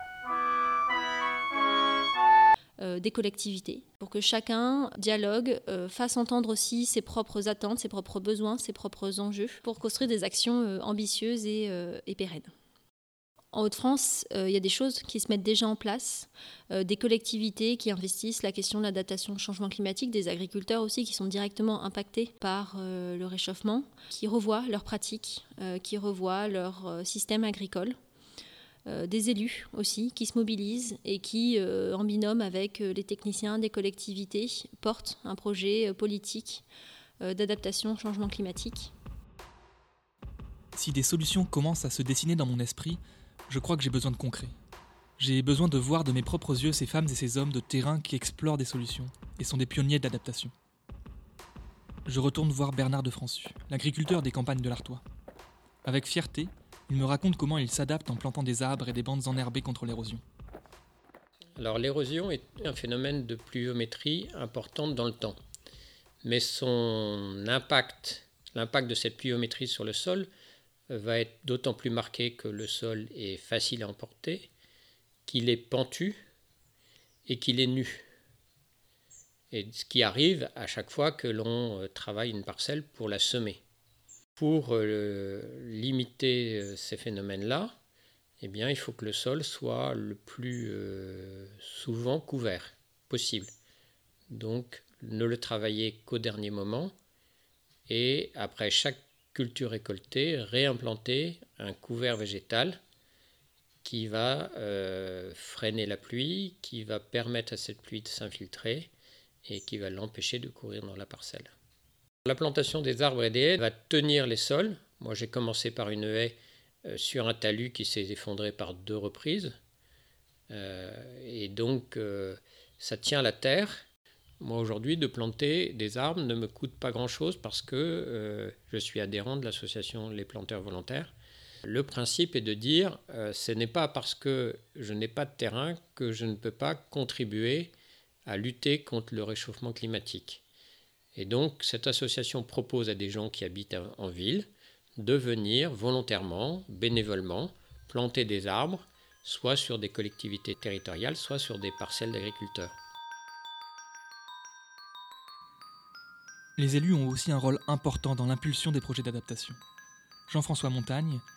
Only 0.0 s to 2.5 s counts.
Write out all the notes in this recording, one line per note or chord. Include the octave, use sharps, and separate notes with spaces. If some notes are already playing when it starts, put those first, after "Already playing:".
Already playing: F#5
B3 E4 D6
B3 E4 B5
C#6
G#3 C#4 E4 C#6
B3 F#4 A5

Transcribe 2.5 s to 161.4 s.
euh, des collectivités, pour que chacun dialogue, euh, fasse entendre aussi ses propres attentes, ses propres besoins, ses propres enjeux, pour construire des actions ambitieuses et pérennes. En Haute-France, euh, il y a des choses qui se mettent déjà en place, euh, des collectivités qui investissent la question de l'adaptation au changement climatique, des agriculteurs aussi qui sont directement impactés par euh, le réchauffement, qui revoient leurs pratiques, qui revoient leur système agricole. des élus aussi qui se mobilisent et qui, en binôme avec les techniciens des collectivités, portent un projet politique d'adaptation au changement climatique. Si des solutions commencent à se dessiner dans mon esprit, je crois que j'ai besoin de concret. J'ai besoin de voir de mes propres yeux ces femmes et ces hommes de terrain qui explorent des solutions et sont des pionniers d'adaptation. Je retourne voir Bernard de Françu, l'agriculteur des campagnes de l'Artois. Avec fierté, il me raconte comment il s'adapte en plantant des arbres et des bandes enherbées contre l'érosion. Alors l'érosion est un phénomène de pluviométrie importante dans le temps. Mais son impact, l'impact de cette pluviométrie sur le sol, va être d'autant plus marqué que le sol est facile à emporter, qu'il est pentu et qu'il est nu. Et ce qui arrive à chaque fois que l'on euh, travaille une parcelle pour la semer. Pour euh, limiter euh, ces phénomènes-là, eh bien, il faut que le sol soit le plus souvent couvert possible. Donc, ne le travailler qu'au dernier moment. Et après chaque culture récoltée, réimplanter un couvert végétal qui va euh, freiner la pluie, qui va permettre à cette pluie de s'infiltrer et qui va l'empêcher de courir dans la parcelle. La plantation des arbres et des haies va tenir les sols. Moi j'ai commencé par une haie euh, sur un talus qui s'est effondré par deux reprises. Euh, et donc ça tient la terre moi aujourd'hui, de planter des arbres ne me coûte pas grand-chose parce que euh, je suis adhérent de l'association Les Planteurs Volontaires. Le principe est de dire, euh, ce n'est pas parce que je n'ai pas de terrain que je ne peux pas contribuer à lutter contre le réchauffement climatique. Et donc cette association propose à des gens qui habitent en ville de venir volontairement, bénévolement, planter des arbres, soit sur des collectivités territoriales, soit sur des parcelles d'agriculteurs. Les élus ont aussi un rôle important dans l'impulsion des projets d'adaptation. Jean-François Montagne,